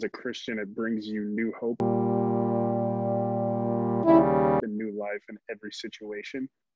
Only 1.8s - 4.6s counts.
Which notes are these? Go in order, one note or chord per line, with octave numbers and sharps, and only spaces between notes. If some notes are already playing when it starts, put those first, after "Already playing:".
Already playing: A#2 G3
D#2 C#3 G3 E4